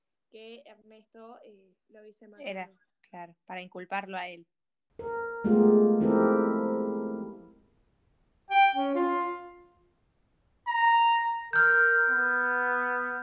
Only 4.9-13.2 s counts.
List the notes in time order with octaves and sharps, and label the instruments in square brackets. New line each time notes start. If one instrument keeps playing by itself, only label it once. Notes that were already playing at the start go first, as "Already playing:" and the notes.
[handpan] A#4
G#3 A3 B3 F4 G4 G#4
F3 C4 E4 G4 A4 A#4
[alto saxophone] G5
C#4
F4
[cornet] A#5
[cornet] A#4 [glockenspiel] F6 G6
[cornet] B3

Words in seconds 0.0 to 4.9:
que Ernesto eh, lo hubiese matado. Era, claro, para inculparlo a él.